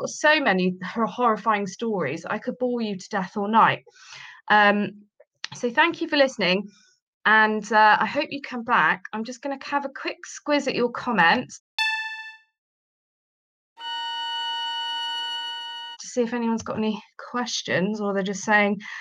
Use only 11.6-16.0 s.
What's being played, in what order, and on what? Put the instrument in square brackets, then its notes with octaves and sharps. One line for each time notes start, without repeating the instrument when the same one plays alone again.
[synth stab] A5
[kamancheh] A#5 F#6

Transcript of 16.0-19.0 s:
to see if anyone's got any questions or they're just saying,